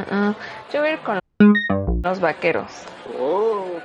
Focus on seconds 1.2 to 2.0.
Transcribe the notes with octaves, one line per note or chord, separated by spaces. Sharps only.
G#3
A#6
G2
A#1